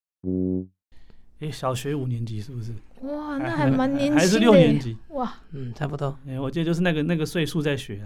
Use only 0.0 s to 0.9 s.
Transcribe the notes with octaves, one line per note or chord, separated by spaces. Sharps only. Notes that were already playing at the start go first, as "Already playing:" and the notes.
F#2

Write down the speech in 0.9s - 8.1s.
哎，小学五年级是不是？哇，那还蛮年轻的。还是六年级？哇，嗯，差不多。哎，我记得就是那个那个岁数在学啊。